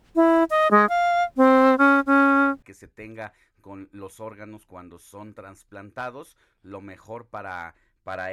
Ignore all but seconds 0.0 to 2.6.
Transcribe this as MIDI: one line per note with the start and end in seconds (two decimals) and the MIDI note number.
0.16 0.44 64
0.50 0.68 75
0.71 0.88 56
0.89 1.24 77
1.37 1.75 60
1.78 2.00 61
2.06 2.50 61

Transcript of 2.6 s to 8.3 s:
que se tenga con los órganos cuando son trasplantados, lo mejor para para